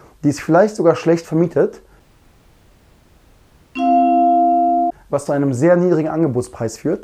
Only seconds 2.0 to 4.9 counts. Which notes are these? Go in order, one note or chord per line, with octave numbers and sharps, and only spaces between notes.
C4 E4 F5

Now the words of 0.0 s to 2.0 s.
die ist vielleicht sogar schlecht vermietet,